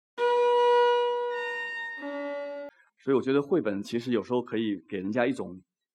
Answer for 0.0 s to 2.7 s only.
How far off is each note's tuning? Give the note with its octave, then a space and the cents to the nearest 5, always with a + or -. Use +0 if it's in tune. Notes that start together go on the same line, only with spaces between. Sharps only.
B4 -35
A#5 -15
D4 -45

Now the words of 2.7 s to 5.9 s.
所以我觉得绘本其实有时候可以给人家一种，